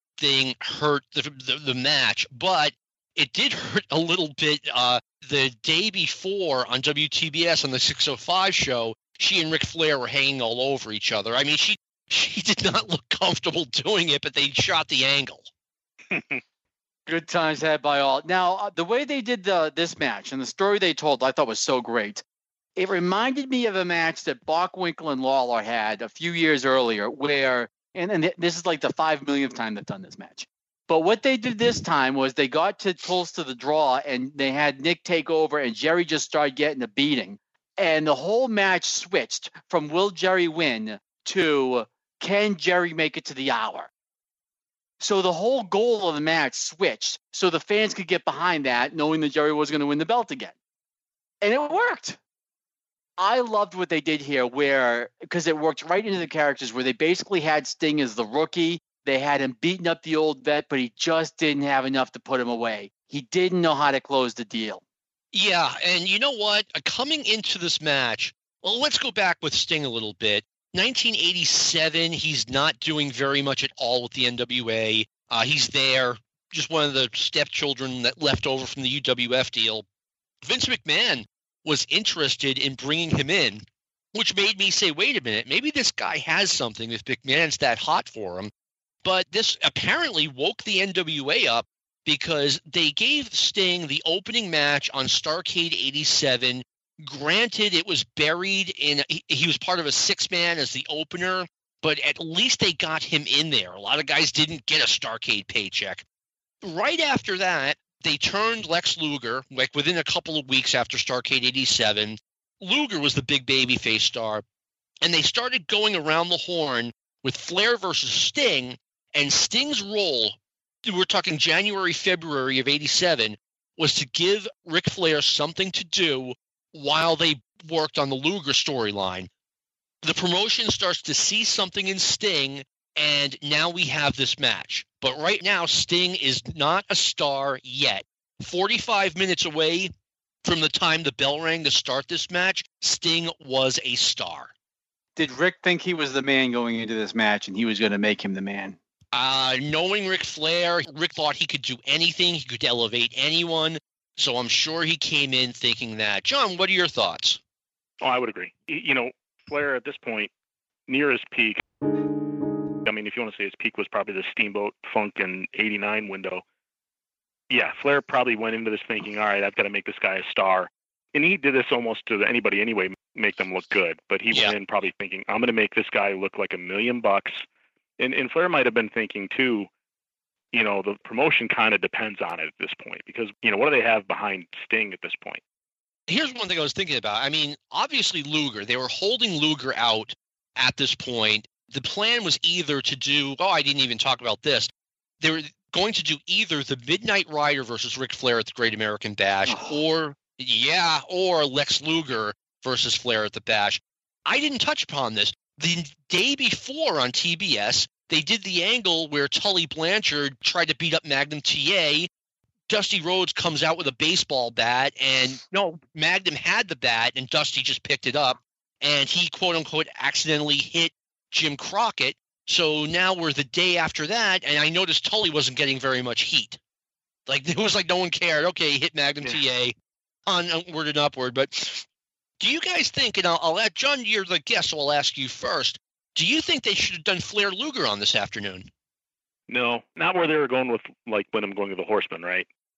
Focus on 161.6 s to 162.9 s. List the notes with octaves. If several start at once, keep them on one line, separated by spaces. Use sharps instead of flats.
D3 G#3 D#4
D3 G#3 D#4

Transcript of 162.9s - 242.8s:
I mean, if you want to say his peak was probably the Steamboat Funk in '89 window. Yeah, Flair probably went into this thinking, all right, I've got to make this guy a star, and he did this almost to anybody anyway, make them look good. But he Yeah. went in probably thinking, I'm going to make this guy look like a million bucks, and and Flair might have been thinking too. You know, the promotion kind of depends on it at this point because you know what do they have behind Sting at this point? Here's one thing I was thinking about. I mean, obviously Luger, they were holding Luger out at this point. The plan was either to do, oh, I didn't even talk about this. They were going to do either the Midnight Rider versus Ric Flair at the Great American Bash, or, yeah, or Lex Luger versus Flair at the Bash. I didn't touch upon this. The day before on TBS, they did the angle where Tully Blanchard tried to beat up Magnum TA. Dusty Rhodes comes out with a baseball bat, and no, Magnum had the bat, and Dusty just picked it up, and he quote unquote accidentally hit Jim Crockett. So now we're the day after that, and I noticed Tully wasn't getting very much heat. Like it was like no one cared. Okay, hit Magnum TA, onward and upward. But do you guys think? And I'll, I'll let John. You're the guest, so I'll ask you first. Do you think they should have done Flair Luger on this afternoon? No, not where they were going with like when I'm going to the Horseman, right?